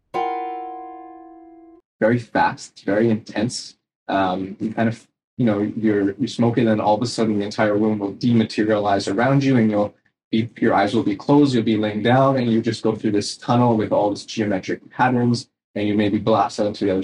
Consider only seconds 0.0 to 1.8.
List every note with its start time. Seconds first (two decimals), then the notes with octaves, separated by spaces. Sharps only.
0.14 E4 F4 A#4 E5 F#5 G5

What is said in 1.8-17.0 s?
very fast, very intense. Um, you kind of, you know, you're, you smoke it, and all of a sudden the entire room will dematerialize around you, and you'll be, your eyes will be closed, you'll be laying down, and you just go through this tunnel with all these geometric patterns, and you maybe blast out to the other